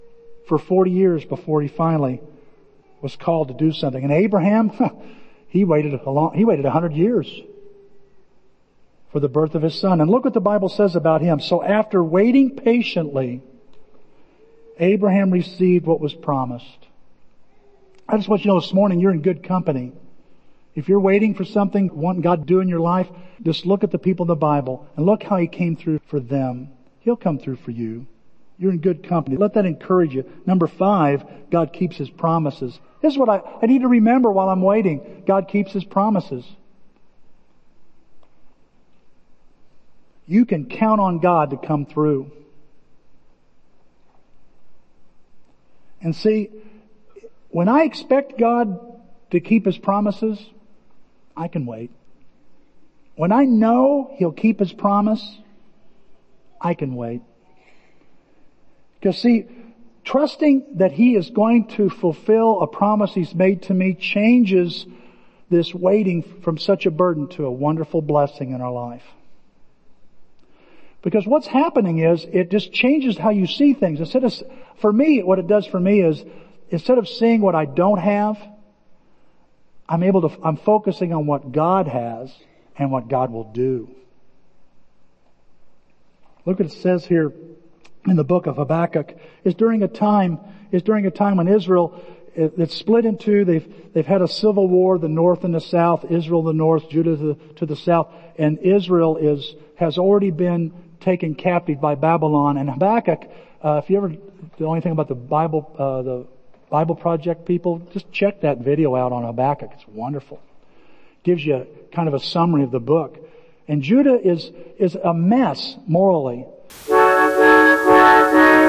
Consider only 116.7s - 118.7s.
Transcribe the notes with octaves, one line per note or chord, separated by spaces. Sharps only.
D#4 F#4 A4 C#5
D#4 F#4 A4 C#5
D#4 F#4 A4 C#5
D#4 F#4 A4 C#5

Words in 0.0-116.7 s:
for 40 years before he finally was called to do something. And Abraham, he waited a long, he waited 100 years for the birth of his son. And look what the Bible says about him. So after waiting patiently, Abraham received what was promised. I just want you to know this morning you're in good company. If you're waiting for something, want God to do in your life, just look at the people in the Bible and look how He came through for them. He'll come through for you. You're in good company. Let that encourage you. Number five, God keeps His promises. This is what I, I need to remember while I'm waiting. God keeps His promises. You can count on God to come through. And see, when I expect God to keep His promises, I can wait. When I know He'll keep His promise, I can wait. Because see, trusting that He is going to fulfill a promise He's made to me changes this waiting from such a burden to a wonderful blessing in our life. Because what's happening is it just changes how you see things. Instead of, for me, what it does for me is instead of seeing what I don't have, I'm able to, I'm focusing on what God has and what God will do. Look what it says here in the book of Habakkuk is during a time, is during a time when Israel, it's split in two. They've, they've had a civil war, the north and the south, Israel the north, Judah to the, to the south, and Israel is, has already been taken captive by Babylon. And Habakkuk, uh, if you ever the only thing about the Bible, uh, the Bible Project people, just check that video out on Habakkuk. It's wonderful. Gives you kind of a summary of the book. And Judah is, is a mess morally.